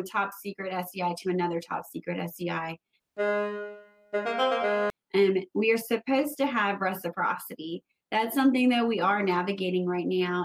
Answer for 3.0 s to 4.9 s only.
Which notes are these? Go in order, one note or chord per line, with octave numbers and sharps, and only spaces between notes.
G#3
G#3
A#3
C4
A#3
G#3